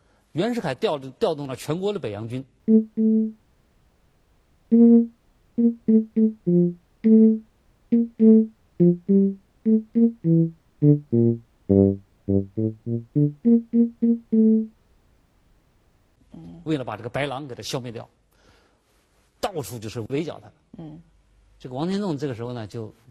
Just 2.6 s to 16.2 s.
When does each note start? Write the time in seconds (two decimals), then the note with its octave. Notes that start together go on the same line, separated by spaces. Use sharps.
2.68 A3
2.97 A3
4.72 A#3
5.58 A#3
5.88 A3
6.17 A3
6.47 F3
7.05 A3
7.92 A#3
8.21 A3
8.80 F3
9.09 G3
9.66 A3
9.96 A#3
10.25 E3
10.83 D3
11.12 A#2
11.70 G2
12.28 G2
12.57 A2
12.87 A#2
13.15 D3
13.46 A#3
13.74 A#3
14.03 A#3
14.33 A3